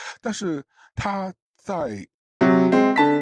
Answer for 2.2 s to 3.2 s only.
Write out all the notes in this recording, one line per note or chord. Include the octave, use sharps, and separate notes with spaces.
C3 F#3
G#3 C4
D3 A5 B6